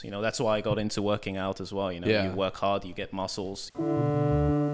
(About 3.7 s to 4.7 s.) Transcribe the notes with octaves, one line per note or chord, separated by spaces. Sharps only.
D3 E4
B2
B2
D2
D4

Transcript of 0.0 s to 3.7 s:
You know, that's why I got into working out as well. You know, Yeah. you work hard, you get muscles.